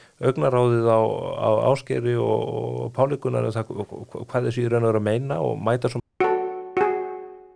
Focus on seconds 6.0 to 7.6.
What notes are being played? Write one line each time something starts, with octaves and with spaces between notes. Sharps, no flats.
F#4 A4
F#4 G#4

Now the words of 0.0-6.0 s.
augnaráðið á, á áskeri og, og pálíkunar og, og, hvað þessi veru að meina og mæta svo